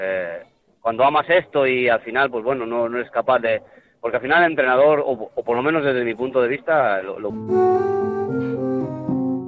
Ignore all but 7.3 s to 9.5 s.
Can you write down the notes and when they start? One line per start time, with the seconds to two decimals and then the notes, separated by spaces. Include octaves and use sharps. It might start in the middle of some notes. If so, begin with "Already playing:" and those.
Already playing: A2 A3
7.48 A3 F#4
7.74 F#4 G4
8.01 A3
8.28 C3 A#4
8.55 C4 G4
8.81 C3 D#4
9.08 F#3 C4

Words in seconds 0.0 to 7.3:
Eh, cuando amas esto y al final, pues bueno, no, no eres capaz de, porque al final el entrenador, o, por lo menos desde mi punto de vista, lo,